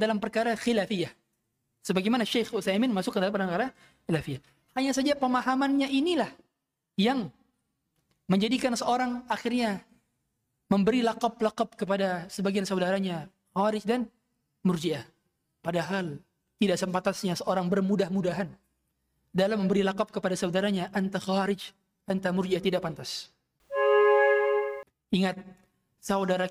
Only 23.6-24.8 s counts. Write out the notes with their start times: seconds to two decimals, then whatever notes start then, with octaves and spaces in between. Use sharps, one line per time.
23.72 G#4 C#5 C6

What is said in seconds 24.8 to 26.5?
Ingat, saudara